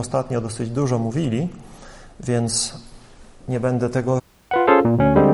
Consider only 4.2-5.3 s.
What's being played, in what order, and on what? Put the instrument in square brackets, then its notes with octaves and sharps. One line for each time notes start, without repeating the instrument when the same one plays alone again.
[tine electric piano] F4 B4 F#5
C#4 F4 G#4 A4 C5 F5
A#2
D2 C#4
D3 G3 G#3 C4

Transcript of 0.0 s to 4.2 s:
ostatnio dosyć dużo mówili, więc nie będę tego